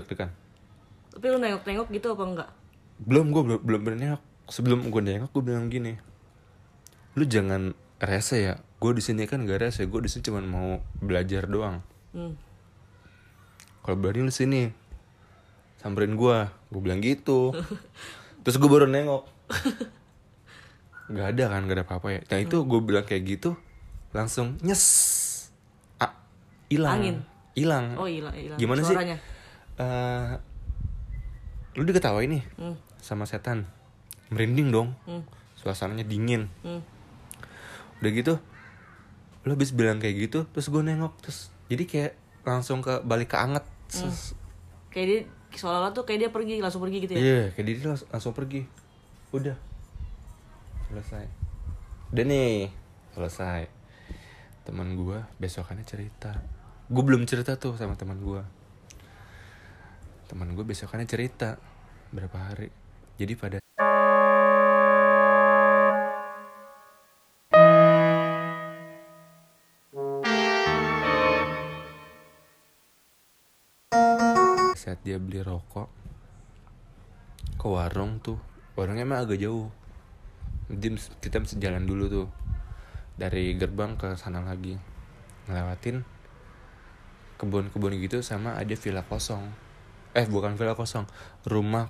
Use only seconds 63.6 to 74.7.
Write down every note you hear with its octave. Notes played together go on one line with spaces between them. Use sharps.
G#3 C#5 D5
E3 D#5
C#3
A3 A#3 G4
D#2 A4 C#6
A1 D4 C5 D5 D#5
A#3
A#3
F#4
F#4